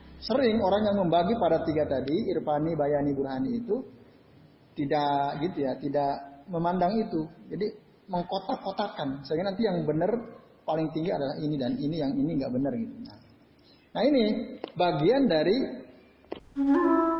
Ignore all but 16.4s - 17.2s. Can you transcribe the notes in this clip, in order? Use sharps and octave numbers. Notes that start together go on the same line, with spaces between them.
C#4
C#4
F4
E4